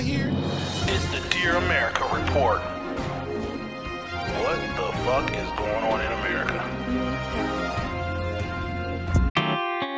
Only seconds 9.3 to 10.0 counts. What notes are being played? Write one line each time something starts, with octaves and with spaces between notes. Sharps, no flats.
D#3 F#3 A3 C#4 F4 G4
C#4